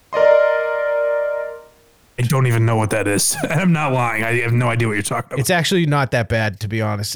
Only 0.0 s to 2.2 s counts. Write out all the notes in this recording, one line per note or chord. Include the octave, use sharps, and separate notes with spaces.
A#4 D5 D#5 C6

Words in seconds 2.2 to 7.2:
I don't even know what that is. I'm not lying. I have no idea what you're talking about. it's actually not that bad, to be honest.